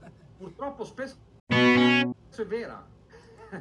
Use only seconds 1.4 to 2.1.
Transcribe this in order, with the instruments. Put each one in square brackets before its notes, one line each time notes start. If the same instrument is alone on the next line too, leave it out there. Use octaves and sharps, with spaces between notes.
[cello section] B2 [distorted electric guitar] B3
[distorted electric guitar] C#4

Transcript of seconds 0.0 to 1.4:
Purtroppo spesso